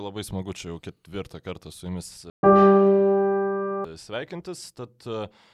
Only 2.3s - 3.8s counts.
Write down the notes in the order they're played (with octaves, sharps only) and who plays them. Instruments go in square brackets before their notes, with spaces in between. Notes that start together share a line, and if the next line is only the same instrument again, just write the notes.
[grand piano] G3 G4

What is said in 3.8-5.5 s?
sveikinti sveikintis, tad,